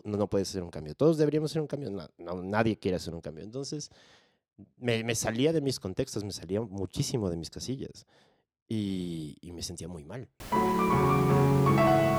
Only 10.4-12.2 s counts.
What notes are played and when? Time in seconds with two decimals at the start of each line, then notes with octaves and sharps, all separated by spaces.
10.52 A2 F#3 A3 B5
10.79 D6
10.90 E2 C#3 F#3 C#6
11.09 D6
11.29 F#2 C#3 F#3 A3
11.66 G#2 E3 A3 C#6
11.78 E5
11.86 F#5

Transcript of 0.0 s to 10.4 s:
No, no puedes hacer un cambio. Todos deberíamos hacer un cambio. No, no, nadie quiere hacer un cambio. Entonces me, me salía de mis contextos, me salía muchísimo de mis casillas. y, y me sentía muy mal.